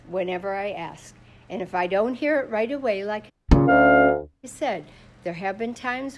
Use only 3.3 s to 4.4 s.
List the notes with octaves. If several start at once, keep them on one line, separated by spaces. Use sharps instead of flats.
A#2 C#3 C#4
D2 F5